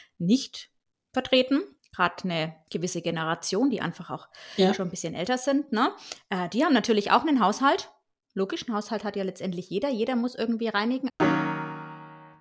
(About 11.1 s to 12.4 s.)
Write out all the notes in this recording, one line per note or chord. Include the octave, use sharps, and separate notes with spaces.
D#3 F#3 A#3 C#4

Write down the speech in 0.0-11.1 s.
nicht vertreten gerade eine gewisse Generation, die einfach auch ja. schon ein bisschen älter sind, ne? Äh, die haben natürlich auch einen Haushalt. Logisch, einen Haushalt hat ja letztendlich jeder. Jeder muss irgendwie reinigen.